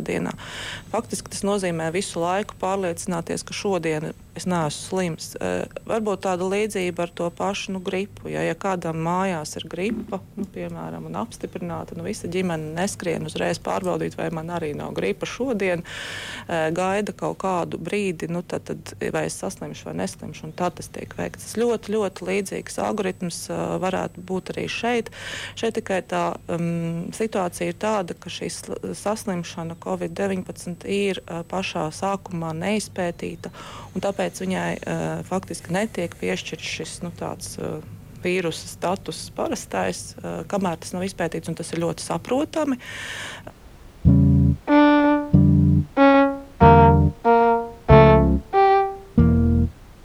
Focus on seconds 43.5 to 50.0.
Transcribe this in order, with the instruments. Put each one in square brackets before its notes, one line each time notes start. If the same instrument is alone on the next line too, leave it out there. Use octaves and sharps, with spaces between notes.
[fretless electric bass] E2 C#3 G3 C#4
[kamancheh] D4
[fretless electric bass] F2 D3 G3 D4
[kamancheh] C#4
[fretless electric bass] E2 D3 G3 [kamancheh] A#3
[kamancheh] A#3
[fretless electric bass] C#2 C#3 F3 [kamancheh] A3
[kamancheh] G4
[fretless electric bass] E1 E2 E3 A#3